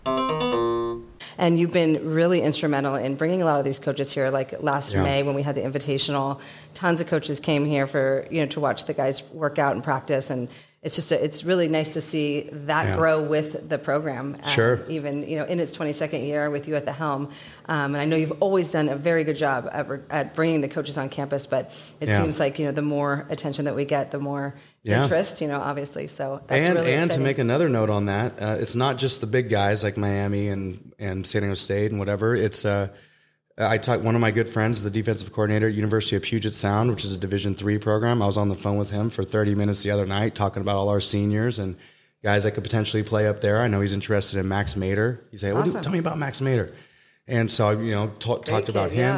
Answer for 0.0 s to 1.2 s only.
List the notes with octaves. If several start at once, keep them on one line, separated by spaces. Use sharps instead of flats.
C3
C4
D#3
B3
A#2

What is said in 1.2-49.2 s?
And you've been really instrumental in bringing a lot of these coaches here. Like last Yeah. May when we had the Invitational, tons of coaches came here for, you know, to watch the guys work out and practice. And it's just, a, it's really nice to see that Yeah. grow with the program. um, Sure. Even, you know, in its 22nd year with you at the helm. Um, and I know you've always done a very good job at, at bringing the coaches on campus, but it Yeah. seems like, you know, the more attention that we get, the more Yeah. interest, you know, obviously. So that's and really and exciting. to make another note on that, uh, it's not just the big guys like Miami and and San Diego State and whatever. It's uh, I talked one of my good friends, the defensive coordinator at University of Puget Sound, which is a Division three program. I was on the phone with him for 30 minutes the other night talking about all our seniors and guys that could potentially play up there. I know he's interested in Max Mater. He said, "Well, tell me about Max Mater." And so I, you know ta- talked about him. yeah.